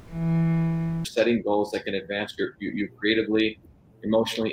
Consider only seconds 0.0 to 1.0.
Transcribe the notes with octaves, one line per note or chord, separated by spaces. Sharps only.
E3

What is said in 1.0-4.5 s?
setting goals that can advance your, you, you creatively, emotionally,